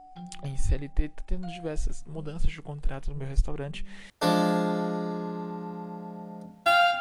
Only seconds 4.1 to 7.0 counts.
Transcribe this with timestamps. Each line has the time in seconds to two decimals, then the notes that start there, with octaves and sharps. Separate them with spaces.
4.22 F3 G#3 D4
6.66 F5 G5